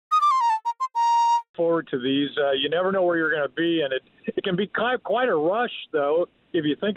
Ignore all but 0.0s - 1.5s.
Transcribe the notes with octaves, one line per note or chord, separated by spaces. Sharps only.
D#6
D6
C6
A#5
A5
A#5
C6
A#5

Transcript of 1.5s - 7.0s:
forward to these. Uh, you never know where you're going to be, and it it can be quite quite a rush though if you think